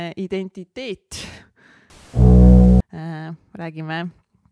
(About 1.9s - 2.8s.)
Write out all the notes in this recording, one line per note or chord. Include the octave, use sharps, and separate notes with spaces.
B1